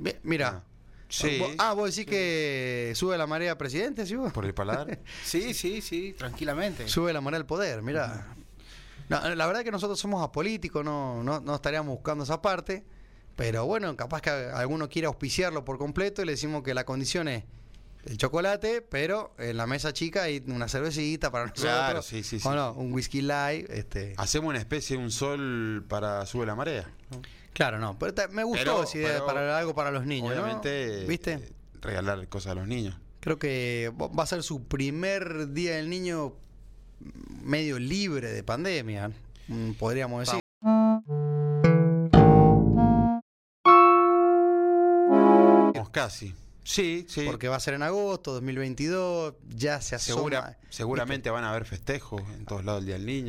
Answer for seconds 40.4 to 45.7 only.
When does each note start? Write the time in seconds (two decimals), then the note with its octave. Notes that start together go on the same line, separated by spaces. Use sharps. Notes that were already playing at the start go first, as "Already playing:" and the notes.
40.64 A3
41.08 D3
41.64 E3
42.13 A1 G#2 D3 D#3
42.75 A#3
43.65 F4 C#6 E6
45.09 G#3 C#4 E4